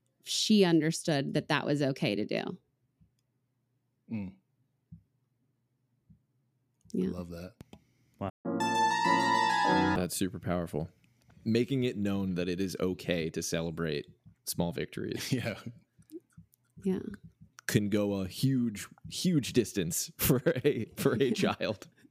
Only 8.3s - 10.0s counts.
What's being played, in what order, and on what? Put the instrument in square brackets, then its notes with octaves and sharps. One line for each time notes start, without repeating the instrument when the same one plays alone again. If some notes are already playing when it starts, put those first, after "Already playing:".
[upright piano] A2 F3 A#3 C#4
[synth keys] A5
A5
A#5
[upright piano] A2 F3 A#3 C#4 [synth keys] B5
[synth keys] A#5
A5
G#5
[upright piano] F#2 D#3 F#3 B3 D#4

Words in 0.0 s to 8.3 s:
she understood that that was okay to do. Mm. Yeah. I love that. Wow.